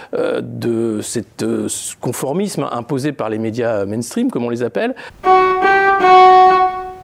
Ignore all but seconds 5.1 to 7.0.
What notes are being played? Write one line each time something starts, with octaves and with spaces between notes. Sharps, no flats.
F#4
G4
F#4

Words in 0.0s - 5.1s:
euh, de cet conformisme imposé par les médias mainstream, comme on les appelle,